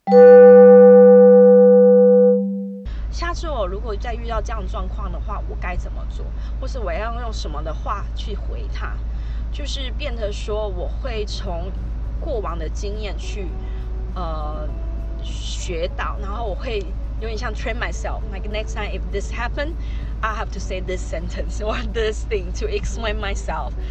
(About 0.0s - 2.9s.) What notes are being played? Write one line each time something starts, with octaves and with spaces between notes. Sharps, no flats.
G3 B4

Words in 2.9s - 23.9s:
下次我如果再遇到这样状况的话，我该怎么做，或是我要用什么的话去回他，就是变得说我会从过往的经验去呃。学到，然后我会 有点像 train myself，like next time if this happen, I have to say this sentence or this thing to explain myself，